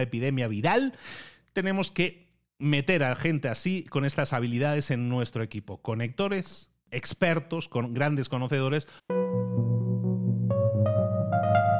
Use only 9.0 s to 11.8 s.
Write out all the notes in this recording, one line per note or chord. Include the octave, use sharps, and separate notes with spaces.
F#3 B4
A#2
A#2
F#3
F#3
A#2
G#2 C#5
G#2
D#5
F#3
D#3
F5
G#2 D#5
F5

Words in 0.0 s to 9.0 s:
epidemia viral. Tenemos que meter a gente así, con estas habilidades en nuestro equipo. Conectores, expertos, con grandes conocedores